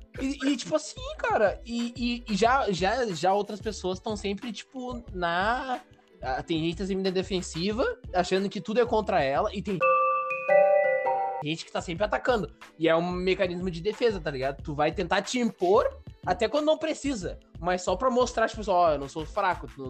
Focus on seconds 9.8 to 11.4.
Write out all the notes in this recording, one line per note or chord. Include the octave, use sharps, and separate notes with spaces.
C5 D6 E7
D#7
C#5 D5 G5 B6
C5
B4 G5 A#5